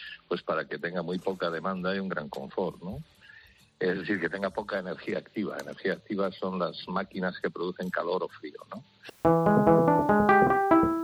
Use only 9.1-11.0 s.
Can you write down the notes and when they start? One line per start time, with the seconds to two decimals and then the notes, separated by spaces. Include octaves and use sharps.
9.25 E3
9.46 G#3
9.67 E3
9.88 D4
10.09 G#3
10.29 G4
10.50 G4
10.71 E4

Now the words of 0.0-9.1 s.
pues para que tenga muy poca demanda y un gran confort, ¿no? Es decir, que tenga poca energía activa. Energía activa son las máquinas que producen calor o frío, ¿no?